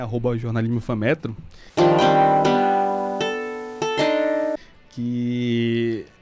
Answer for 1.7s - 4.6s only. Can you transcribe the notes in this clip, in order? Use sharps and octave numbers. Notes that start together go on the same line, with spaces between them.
D#3 F3 G3 D4
G3 C4 B4 G5
G3 B3 D4
A4
A4
D4 D#4 C6